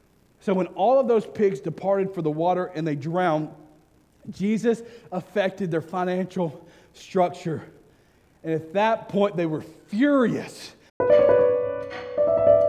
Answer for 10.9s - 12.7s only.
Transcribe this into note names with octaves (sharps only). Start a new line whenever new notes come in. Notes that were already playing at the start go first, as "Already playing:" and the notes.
B4
D5
C#5
B4
C#5
D5
E5
E5
D5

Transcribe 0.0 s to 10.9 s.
So when all of those pigs departed for the water and they drowned, Jesus affected their financial structure. And at that point, they were furious